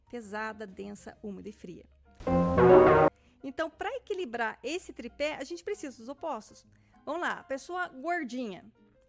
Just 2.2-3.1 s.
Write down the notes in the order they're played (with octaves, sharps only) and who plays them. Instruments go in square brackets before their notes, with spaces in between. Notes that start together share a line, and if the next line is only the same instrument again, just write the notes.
[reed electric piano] F2 C4 C5
[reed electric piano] F2 [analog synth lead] B2
[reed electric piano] D#4 G4 C#5
[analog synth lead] D#3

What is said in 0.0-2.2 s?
Pesada, densa, úmida e fria.